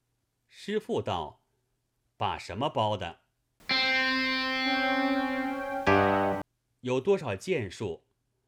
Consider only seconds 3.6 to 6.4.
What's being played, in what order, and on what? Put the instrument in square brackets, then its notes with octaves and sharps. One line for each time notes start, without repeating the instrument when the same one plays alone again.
[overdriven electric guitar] C4
[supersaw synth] C#4 G5
[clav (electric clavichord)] G2 G4 G#5 [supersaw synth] D#5 E5 F#5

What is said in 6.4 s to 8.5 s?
有多少件数？”